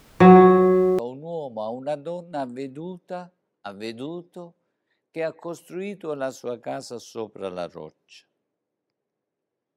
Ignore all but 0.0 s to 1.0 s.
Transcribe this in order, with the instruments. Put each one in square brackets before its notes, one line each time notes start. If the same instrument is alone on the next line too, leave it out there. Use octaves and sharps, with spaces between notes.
[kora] F#3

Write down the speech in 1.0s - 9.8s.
a un uomo, a una donna avveduta, avveduto, che ha costruito la sua casa sopra la roccia.